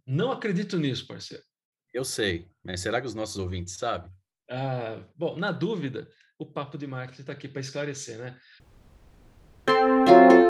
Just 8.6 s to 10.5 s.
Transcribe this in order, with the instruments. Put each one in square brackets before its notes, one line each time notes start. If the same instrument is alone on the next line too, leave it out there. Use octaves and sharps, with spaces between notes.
[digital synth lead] C4 [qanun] A4 C6
[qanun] F#3 F4 E5
F4 A4